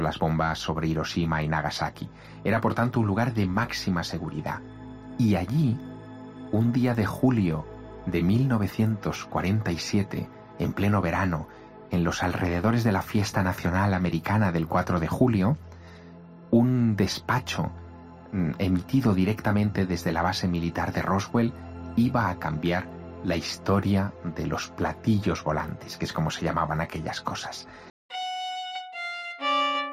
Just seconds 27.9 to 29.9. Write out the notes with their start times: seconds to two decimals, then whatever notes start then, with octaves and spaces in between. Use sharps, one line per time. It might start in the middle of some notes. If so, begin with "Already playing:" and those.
28.11 F#5
28.94 F5
29.40 C#4 D5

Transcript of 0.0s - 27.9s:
las bombas sobre Hiroshima y Nagasaki. Era por tanto un lugar de máxima seguridad. Y allí, un día de julio de 1947, en pleno verano, en los alrededores de la fiesta nacional americana del 4 de julio, un despacho mm, emitido directamente desde la base militar de Roswell iba a cambiar la historia de los platillos volantes, que es como se llamaban aquellas cosas.